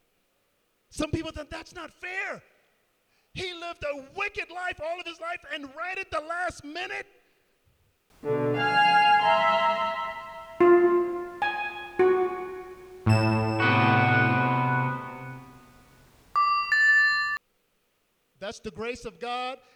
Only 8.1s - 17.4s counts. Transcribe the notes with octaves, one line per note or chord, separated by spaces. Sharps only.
B2 D3
F5 G#5 F6
E5 A#5 C6
F4
G#5
F#4
A2 E7
C3 B3 F#4
D6
A6